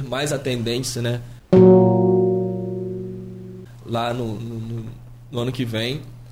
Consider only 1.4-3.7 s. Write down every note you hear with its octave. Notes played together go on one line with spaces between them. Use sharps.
A#2 F#3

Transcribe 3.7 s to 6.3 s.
lá no, no, no, ano que vem.